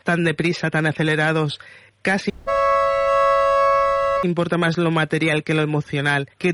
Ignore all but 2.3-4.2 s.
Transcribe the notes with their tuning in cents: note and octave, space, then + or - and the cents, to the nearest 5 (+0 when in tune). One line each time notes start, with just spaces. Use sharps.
C#5 +0 E5 +0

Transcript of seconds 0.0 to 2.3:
tan deprisa, tan acelerados, casi